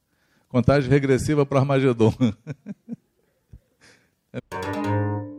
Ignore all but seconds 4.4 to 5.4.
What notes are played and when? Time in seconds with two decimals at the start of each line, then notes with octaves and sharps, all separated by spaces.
4.52 F#2
4.62 G2
4.73 G#3
4.84 G#2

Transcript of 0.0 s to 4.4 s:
contagem regressiva para Armagedon. é